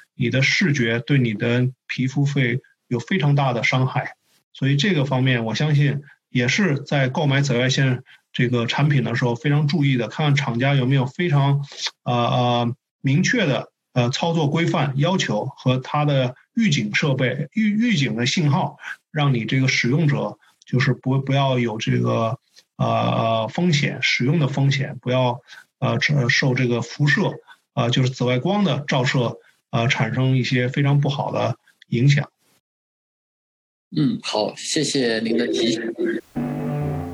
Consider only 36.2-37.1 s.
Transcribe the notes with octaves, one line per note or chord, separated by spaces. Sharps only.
D3 B3
D3
F2